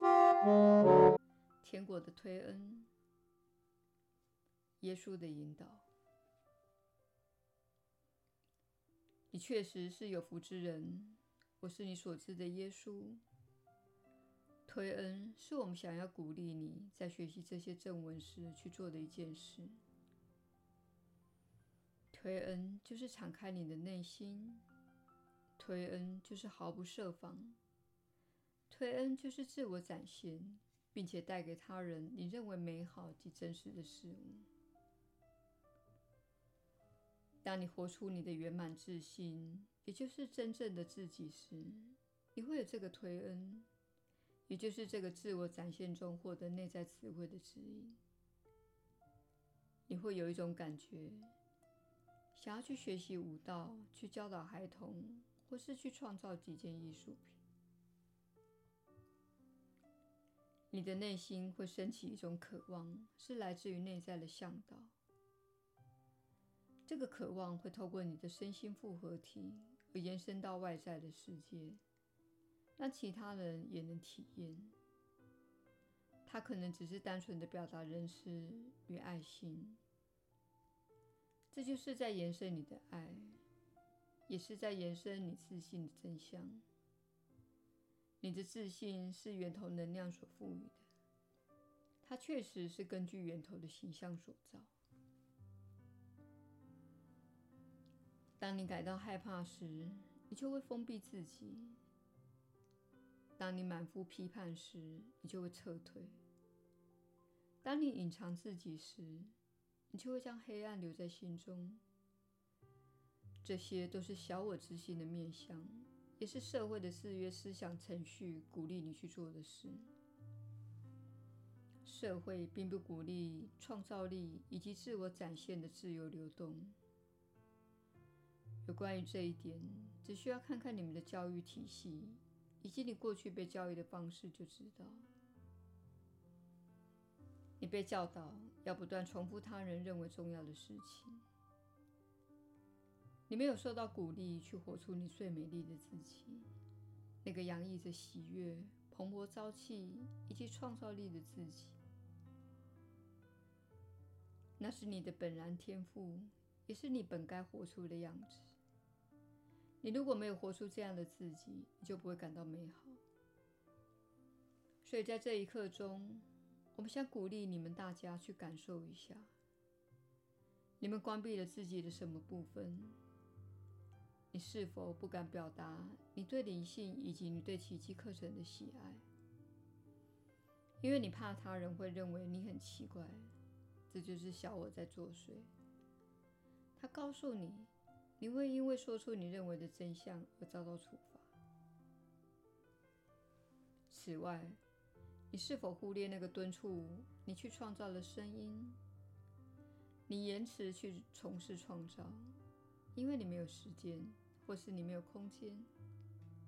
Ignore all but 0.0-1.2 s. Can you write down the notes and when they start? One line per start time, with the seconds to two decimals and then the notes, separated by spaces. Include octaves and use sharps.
0.03 F4 G4
0.44 G#3
0.82 D3 F#3